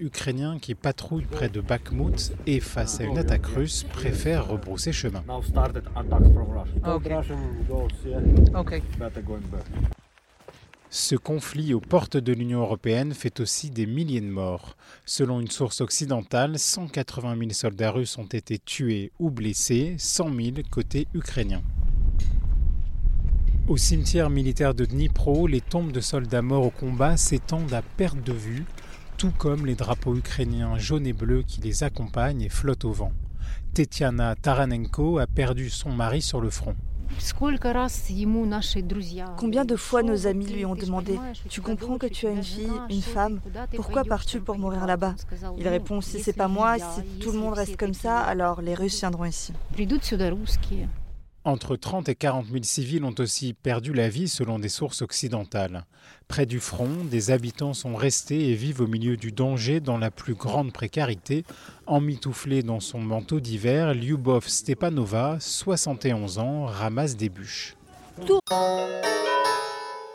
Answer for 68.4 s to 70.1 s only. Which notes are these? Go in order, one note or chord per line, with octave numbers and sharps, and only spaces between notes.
F#3 D#6
B4 D#5
D#4 G#4 A4 E5 A#6
C5 C#5 B5
G#4 A4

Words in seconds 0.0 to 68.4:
ukrainiens qui patrouillent près de Bakhmut et, face à une attaque russe, préfèrent rebrousser chemin. Ce conflit aux portes de l'Union européenne fait aussi des milliers de morts. Selon une source occidentale, 180 000 soldats russes ont été tués ou blessés, 100 000 côté ukrainien. Au cimetière militaire de Dnipro, les tombes de soldats morts au combat s'étendent à perte de vue, tout comme les drapeaux ukrainiens jaunes et bleus qui les accompagnent et flottent au vent. Tetiana Taranenko a perdu son mari sur le front. Combien de fois nos amis lui ont demandé Tu comprends que tu as une fille, une femme, pourquoi pars-tu pour mourir là-bas? Il répond Si c'est pas moi, si tout le monde reste comme ça, alors les Russes viendront ici. Entre 30 et 40 000 civils ont aussi perdu la vie selon des sources occidentales. Près du front, des habitants sont restés et vivent au milieu du danger dans la plus grande précarité. Emmitouflée dans son manteau d'hiver, Lyubov Stepanova, 71 ans, ramasse des bûches.